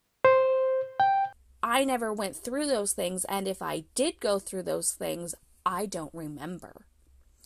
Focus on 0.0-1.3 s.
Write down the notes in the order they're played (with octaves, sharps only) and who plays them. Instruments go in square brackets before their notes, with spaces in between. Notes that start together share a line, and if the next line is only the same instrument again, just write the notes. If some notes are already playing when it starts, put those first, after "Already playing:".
[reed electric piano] C5
G5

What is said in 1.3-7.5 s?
I never went through those things. And if I did go through those things, I don't remember.